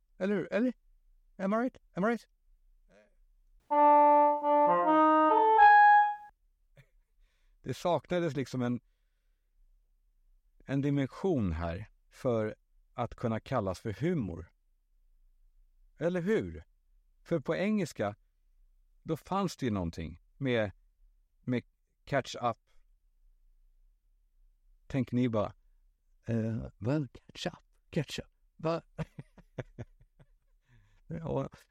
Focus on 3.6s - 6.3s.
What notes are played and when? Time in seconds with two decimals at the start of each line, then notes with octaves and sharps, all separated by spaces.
3.72 D4
4.43 D4
4.68 F3
4.85 D#4
5.30 A4
5.58 G#5